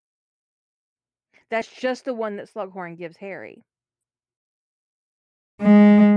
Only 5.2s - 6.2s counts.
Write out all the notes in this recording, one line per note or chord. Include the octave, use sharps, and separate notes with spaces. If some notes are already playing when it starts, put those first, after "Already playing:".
G#3